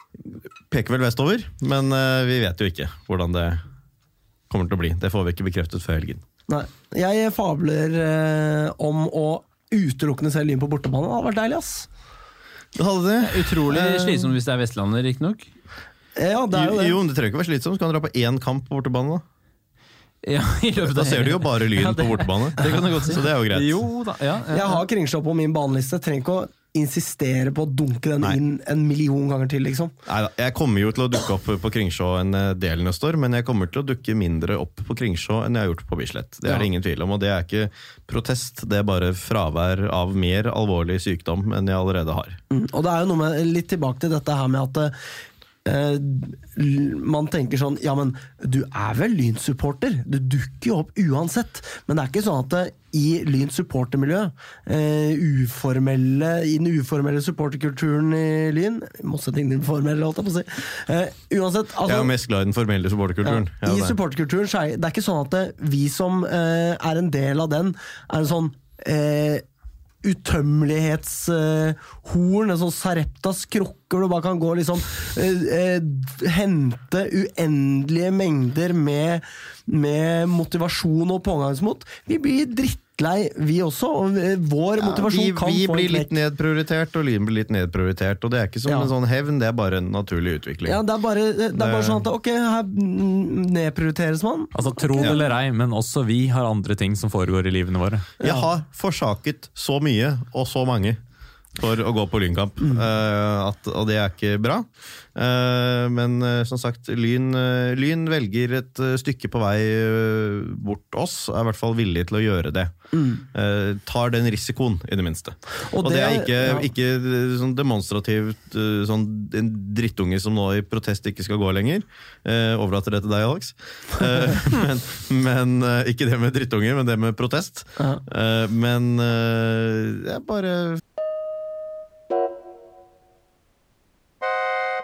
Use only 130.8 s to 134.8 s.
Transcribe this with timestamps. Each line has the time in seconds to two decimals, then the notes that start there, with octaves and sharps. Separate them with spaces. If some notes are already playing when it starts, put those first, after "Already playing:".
130.98 D#5
132.10 F4 A#4 C#5 E5 F#5
134.22 C5 D#5 F#5 C6